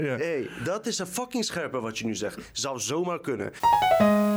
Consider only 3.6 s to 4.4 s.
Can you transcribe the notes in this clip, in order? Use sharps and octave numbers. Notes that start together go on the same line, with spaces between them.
A#5
G#5
F#5
E5
G#3 D#5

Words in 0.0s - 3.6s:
Ja. Hey, dat is een fucking scherpe wat je nu zegt. Zou zomaar kunnen.